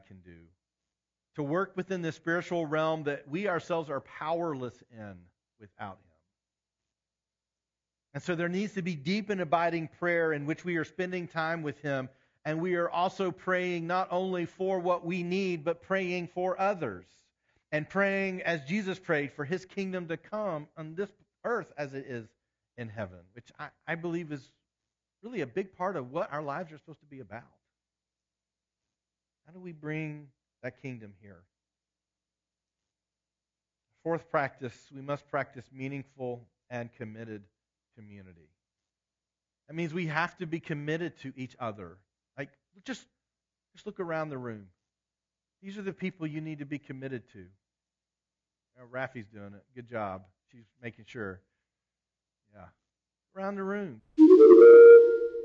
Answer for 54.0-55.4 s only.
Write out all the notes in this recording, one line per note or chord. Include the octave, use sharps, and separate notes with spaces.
D#4
F#4
A4
F4
A#4